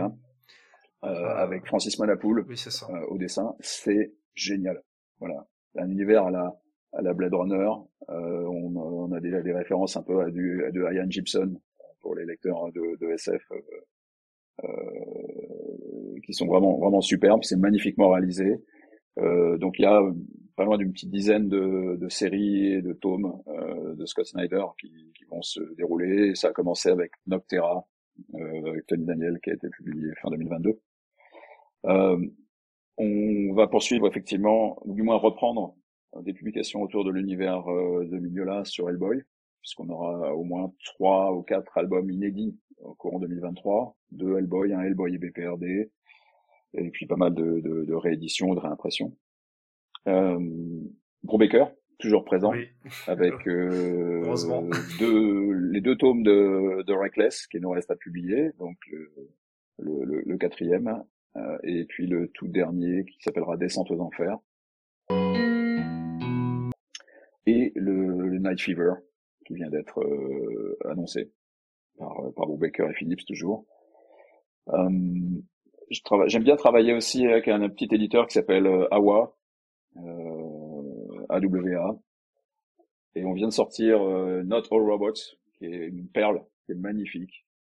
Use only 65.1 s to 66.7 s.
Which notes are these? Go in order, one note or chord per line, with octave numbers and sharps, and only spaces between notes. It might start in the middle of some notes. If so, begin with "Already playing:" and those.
Already playing: F#2 G#4 B4
A#3
E2
B2